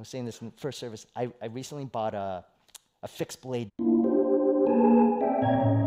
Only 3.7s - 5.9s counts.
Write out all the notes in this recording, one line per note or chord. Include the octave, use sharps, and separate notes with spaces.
A#3 D4 E4 F4
D4 G4 C5
A#3 G#4 B4 G#5 A5
C4 D5 E5 G5
A#2 C#5 A#5 G#6
A2 C#4 D#5